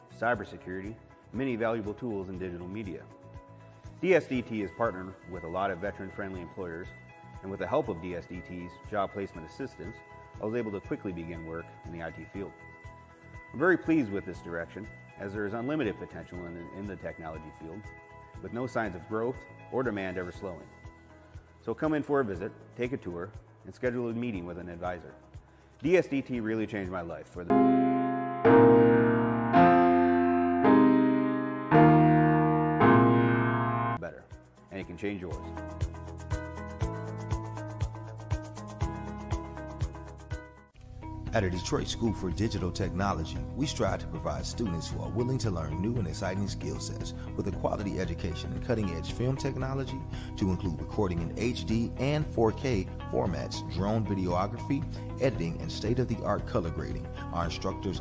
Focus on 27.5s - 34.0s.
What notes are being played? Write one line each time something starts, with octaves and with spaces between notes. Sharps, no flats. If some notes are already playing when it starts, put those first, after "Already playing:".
Already playing: C3 G#3 F4
C2 A#2 A#3 D#4
F2 F3 C4 F4
C3 G#3 D#4
D#2 D#3 A#3 F4
C2 A#2 G#3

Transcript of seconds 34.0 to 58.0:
better, and it can change yours. At a Detroit School for Digital Technology, we strive to provide students who are willing to learn new and exciting skill sets with a quality education in cutting edge film technology to include recording in HD and 4K formats, drone videography, editing, and state of the art color grading. Our instructors